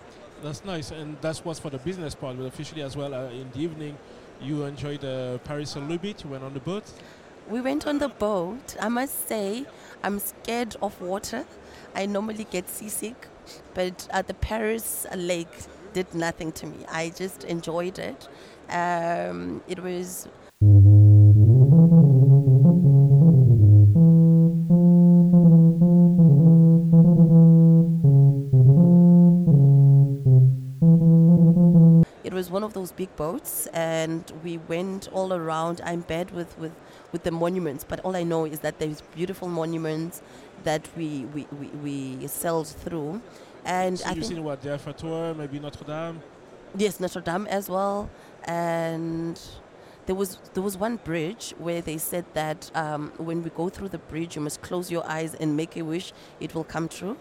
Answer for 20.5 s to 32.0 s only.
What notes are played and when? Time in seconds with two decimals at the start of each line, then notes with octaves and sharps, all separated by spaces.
20.61 G#2
20.73 G2
20.84 G#2
21.35 G#2
21.44 A#2
21.54 C3
21.63 C#3
21.72 E3
21.91 E3
22.01 C#3
22.12 C3
22.22 C#3
22.47 C3
22.56 C#3
22.65 F3
22.84 C#3
23.10 C#3
23.21 E3
23.33 C3
23.46 A#2
23.58 G#2
23.95 E3
24.70 F3
25.33 F3
25.44 E3
25.81 F3
26.18 E3
26.29 C#3
26.40 E3
26.92 E3
27.04 F3
27.16 E3
27.29 E3
28.04 C#3
28.53 C3
28.65 C#3
28.77 F3
29.47 E3
29.51 C#3
30.25 C3
30.82 E3
31.00 E3
31.28 F3
31.37 E3
31.56 F3
31.74 E3